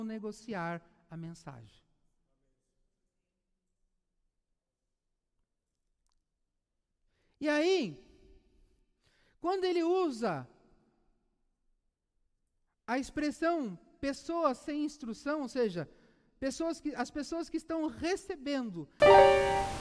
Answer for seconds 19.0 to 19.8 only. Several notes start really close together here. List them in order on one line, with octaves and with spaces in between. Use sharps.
D5 G4 A#5 G5 C#5